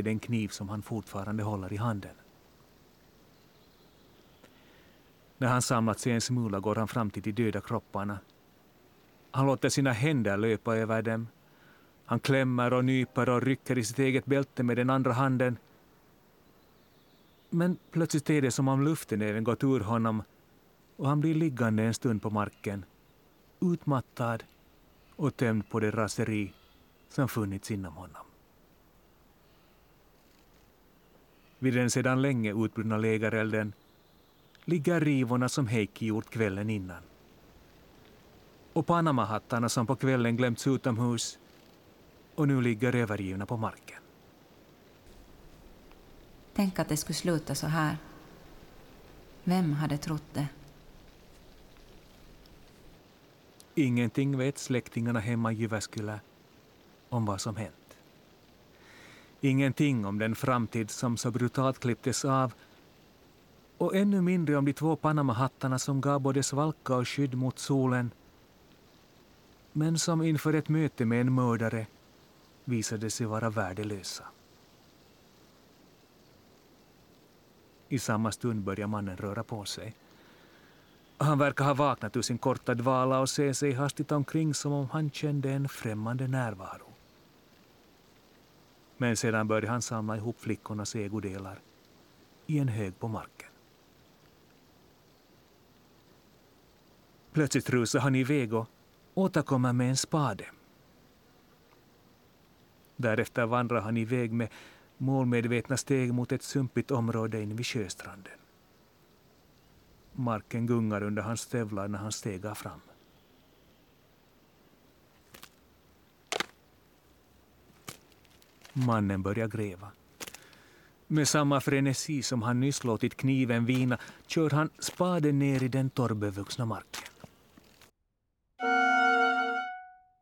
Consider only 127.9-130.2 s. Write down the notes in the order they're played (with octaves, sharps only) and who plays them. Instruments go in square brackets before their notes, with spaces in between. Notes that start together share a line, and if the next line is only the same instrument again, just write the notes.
[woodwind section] A#3 C4 F6 [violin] F#5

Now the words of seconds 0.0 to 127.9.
den kniv som han fortfarande håller i handen. När han samlat sig en smula går han fram till de döda kropparna. Han låter sina händer löpa över dem. Han klämmer och nyper och rycker i sitt eget bälte med den andra handen. Men plötsligt är det som om luften även gått ur honom och han blir liggande en stund på marken, utmattad och tömd på det raseri som funnits inom honom. Vid den sedan länge utbrunna lägerelden ligger rivorna som Heikki gjort kvällen innan. Och Panamahattarna som på kvällen glömts utomhus och nu ligger övergivna på marken. Tänk att det skulle sluta så här. Vem hade trott det? Ingenting vet släktingarna hemma i Jyväskylä om vad som hänt. Ingenting om den framtid som så brutalt klipptes av och ännu mindre om de två Panamahattarna som gav både svalka och skydd mot solen men som inför ett möte med en mördare visade sig vara värdelösa. I samma stund börjar mannen röra på sig. Han verkar ha vaknat ur sin korta dvala och ser sig hastigt omkring som om han kände en främmande närvaro. Men sedan börjar han samla ihop flickornas ägodelar i en hög på marken. Plötsligt rusar han iväg och återkommer med en spade. Därefter vandrar han iväg med målmedvetna steg mot ett sumpigt område invid sjöstranden. Marken gungar under hans stövlar när han stegar fram. Mannen börjar gräva. Med samma frenesi som han nyss låtit kniven vina kör han spaden ner i den torrbevuxna marken.